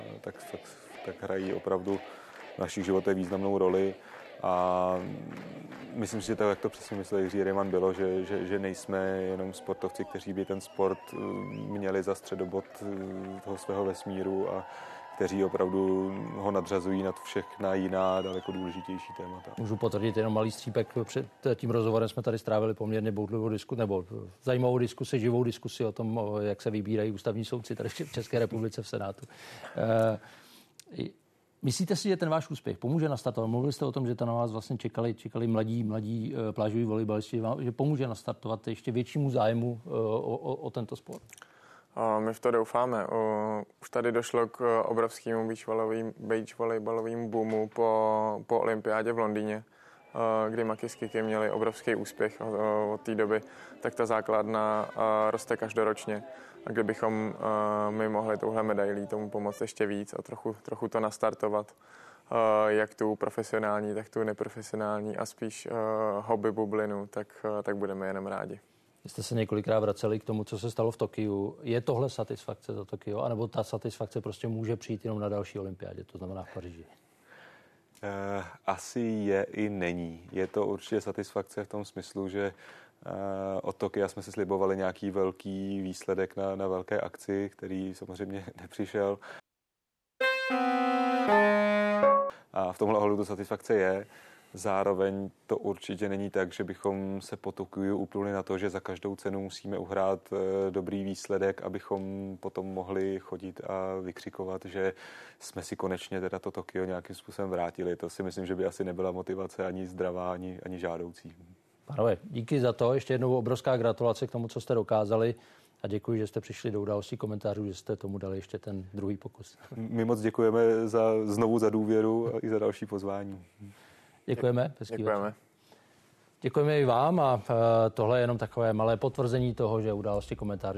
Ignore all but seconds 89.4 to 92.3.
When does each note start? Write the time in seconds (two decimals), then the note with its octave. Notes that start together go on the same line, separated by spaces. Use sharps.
90.21 C5
90.50 B3 C4
91.28 G#3 G#4 A5
92.03 C#5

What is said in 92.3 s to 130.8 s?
a v tomhle ohledu to satisfakce je. Zároveň to určitě není tak, že bychom se po Tokiu upluli na to, že za každou cenu musíme uhrát eh, dobrý výsledek, abychom potom mohli chodit a vykřikovat, že jsme si konečně teda to Tokio nějakým způsobem vrátili. To si myslím, že by asi nebyla motivace ani zdravá, ani, ani žádoucí. Pánové, díky za to. Ještě jednou obrovská gratulace k tomu, co jste dokázali. A děkuji, že jste přišli do událostí komentářů, že jste tomu dali ještě ten druhý pokus. My moc děkujeme za, znovu za důvěru a i za další pozvání. Děkujeme. Děkujeme. Večer. Děkujeme i vám a e, tohle je jenom takové malé potvrzení toho, že události komentářů,